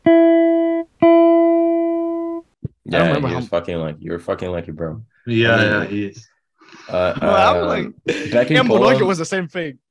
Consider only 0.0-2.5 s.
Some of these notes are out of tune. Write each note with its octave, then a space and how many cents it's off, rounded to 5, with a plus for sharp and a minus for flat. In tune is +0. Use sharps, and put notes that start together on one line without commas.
E4 +15
E4 +30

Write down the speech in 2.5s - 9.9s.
Yeah, remember you're how- fucking lucky. You're fucking lucky, bro. yeah, I yeah, he is. Uh, No, I was um, like, back in yeah, Bologna Poland- was the same thing.